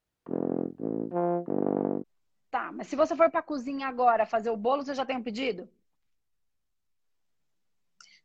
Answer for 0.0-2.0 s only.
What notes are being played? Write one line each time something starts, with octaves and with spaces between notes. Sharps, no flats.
F1
A1
F3
G1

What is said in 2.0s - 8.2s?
Tá, mas se você for para a cozinha agora fazer o bolo, você já tem um pedido?